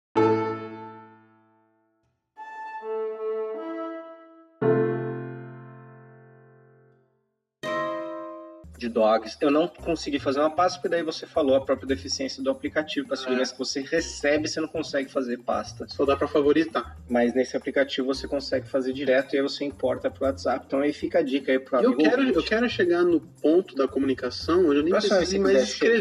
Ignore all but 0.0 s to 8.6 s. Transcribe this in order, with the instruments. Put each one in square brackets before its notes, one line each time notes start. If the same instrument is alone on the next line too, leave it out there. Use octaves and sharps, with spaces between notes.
[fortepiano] A2 A4
[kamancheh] A5
A3
A3
E4
[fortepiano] C3 A3 F4
[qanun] E4 C5 D#5